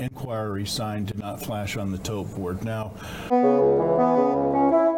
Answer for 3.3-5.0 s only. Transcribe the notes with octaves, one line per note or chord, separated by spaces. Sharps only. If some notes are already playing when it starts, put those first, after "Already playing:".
Already playing: B3
C#3
C#2
E3
B3
C#3
C#2
C#4
E4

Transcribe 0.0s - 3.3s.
inquiry sign did not flash on the tote board. Now,